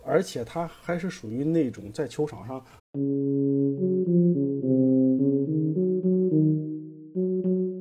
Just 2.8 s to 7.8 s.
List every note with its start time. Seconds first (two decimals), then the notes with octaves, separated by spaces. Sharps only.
2.95 C#3
3.79 F#3
4.06 F3
4.35 C#3
4.63 C3
5.18 C#3
5.47 D#3
5.76 F#3
6.03 F#3
6.31 D#3
7.16 F#3
7.44 F#3